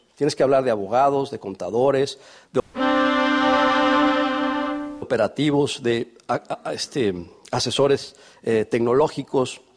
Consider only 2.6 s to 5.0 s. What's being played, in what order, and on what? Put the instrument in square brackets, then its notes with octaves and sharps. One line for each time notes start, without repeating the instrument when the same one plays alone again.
[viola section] C4 D4